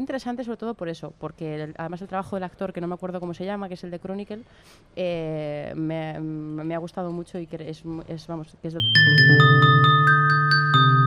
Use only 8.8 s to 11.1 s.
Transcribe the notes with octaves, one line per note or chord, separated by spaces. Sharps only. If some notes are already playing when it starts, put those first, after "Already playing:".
Already playing: A2 G7
D#3 A6
D3
C3 A6
D3
D#6
D#6
D#6
G6
G6
G6
C3 D#6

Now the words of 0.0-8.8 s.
interesante sobre todo por eso, porque además el trabajo del actor, que no me acuerdo cómo se llama, que es el de Chronicle, eh, me, me ha gustado mucho y que es, es, vamos, que es de